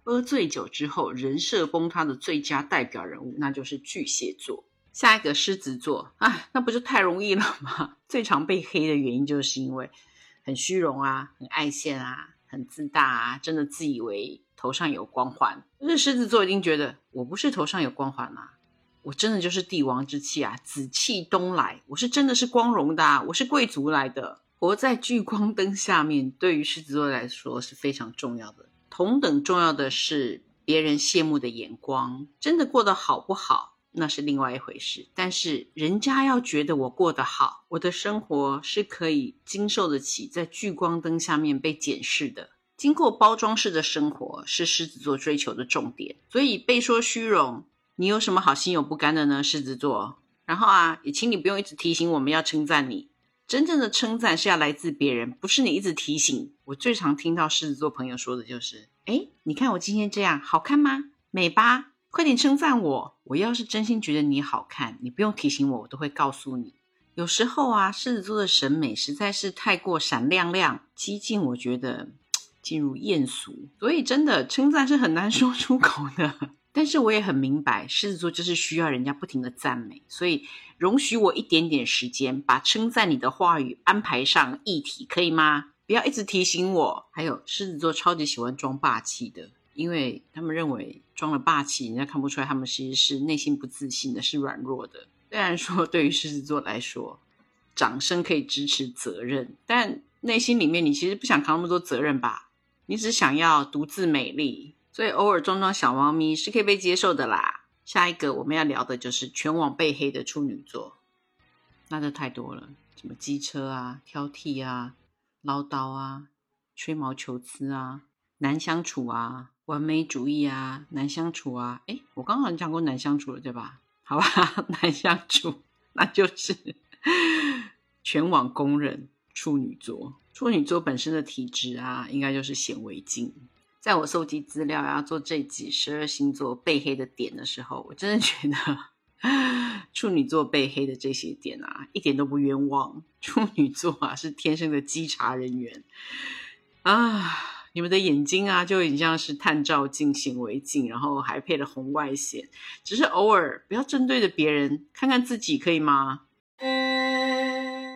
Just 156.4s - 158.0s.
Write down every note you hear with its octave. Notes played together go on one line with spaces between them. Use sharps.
C4 B6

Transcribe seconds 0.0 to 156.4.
喝醉酒之后人设崩塌的最佳代表人物，那就是巨蟹座。下一个狮子座，啊，那不就太容易了吗？最常被黑的原因就是因为很虚荣啊，很爱现啊，很自大啊，真的自以为头上有光环。可是狮子座一定觉得我不是头上有光环啊。我真的就是帝王之气啊，紫气东来。我是真的是光荣的，啊我是贵族来的，活在聚光灯下面，对于狮子座来说是非常重要的。同等重要的是别人羡慕的眼光，真的过得好不好，那是另外一回事。但是人家要觉得我过得好，我的生活是可以经受得起在聚光灯下面被检视的。经过包装式的生活是狮子座追求的重点，所以被说虚荣。你有什么好心有不甘的呢，狮子座？然后啊，也请你不用一直提醒我们要称赞你。真正的称赞是要来自别人，不是你一直提醒。我最常听到狮子座朋友说的就是：哎，你看我今天这样好看吗？美吧？快点称赞我！我要是真心觉得你好看，你不用提醒我，我都会告诉你。有时候啊，狮子座的审美实在是太过闪亮亮、激进，我觉得进入艳俗，所以真的称赞是很难说出口的。但是我也很明白，狮子座就是需要人家不停的赞美，所以容许我一点点时间，把称赞你的话语安排上议题，可以吗？不要一直提醒我。还有，狮子座超级喜欢装霸气的，因为他们认为装了霸气，人家看不出来他们其实是内心不自信的，是软弱的。虽然说对于狮子座来说，掌声可以支持责任，但内心里面你其实不想扛那么多责任吧？你只想要独自美丽。所以偶尔装装小猫咪是可以被接受的啦。下一个我们要聊的就是全网被黑的处女座，那就太多了，什么机车啊、挑剔啊、唠叨啊、吹毛求疵啊、难相处啊、完美主义啊、难相处啊。诶我刚刚讲过难相处了，对吧？好吧，难相处，那就是全网公认处女座。处女座本身的体质啊，应该就是显微镜。在我收集资料然后做这集十二星座被黑的点的时候，我真的觉得处女座被黑的这些点啊，一点都不冤枉。处女座啊，是天生的稽查人员啊，你们的眼睛啊，就已经像是探照镜、显微镜，然后还配了红外线。只是偶尔不要针对着别人，看看自己可以吗？